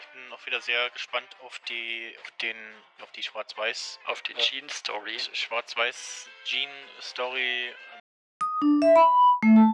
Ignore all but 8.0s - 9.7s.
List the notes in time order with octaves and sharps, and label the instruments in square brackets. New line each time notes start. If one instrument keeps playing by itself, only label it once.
[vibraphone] D#6
D4
E5
B5
A3
A5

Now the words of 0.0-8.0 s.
Ich bin auch wieder sehr gespannt auf die, auf den, auf die Schwarz-Weiß, auf die Jean-Story, Schwarz-Weiß Jean-Story